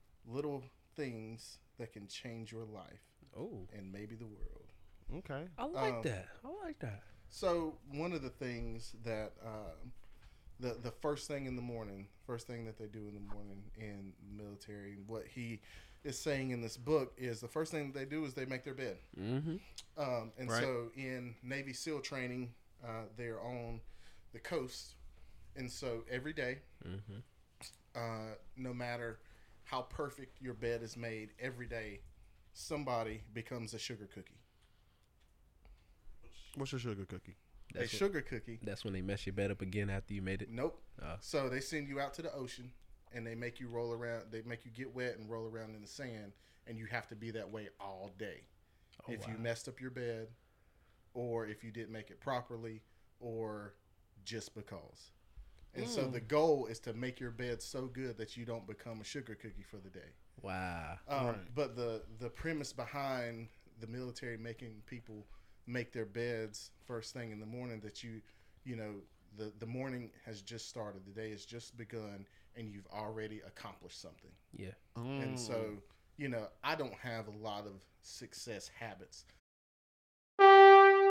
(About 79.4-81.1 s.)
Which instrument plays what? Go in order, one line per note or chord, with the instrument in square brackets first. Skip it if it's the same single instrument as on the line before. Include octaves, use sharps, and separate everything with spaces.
[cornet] G4